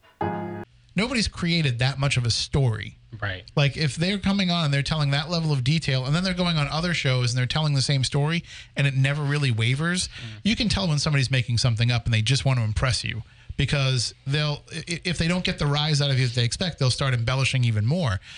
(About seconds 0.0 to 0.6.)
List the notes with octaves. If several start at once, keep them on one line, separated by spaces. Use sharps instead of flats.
G#2 F3 G#3 G#4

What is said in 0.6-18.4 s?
nobody's created that much of a story. right Like if they're coming on and they're telling that level of detail, and then they're going on other shows and they're telling the same story, and it never really wavers, mm. you can tell when somebody's making something up and they just want to impress you because they'll if they don't get the rise out of you that they expect, they'll start embellishing even more.